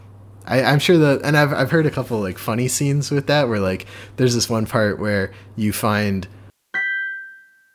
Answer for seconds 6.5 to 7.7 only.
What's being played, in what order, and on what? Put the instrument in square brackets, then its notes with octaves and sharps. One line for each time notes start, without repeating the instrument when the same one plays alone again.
[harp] G6 B6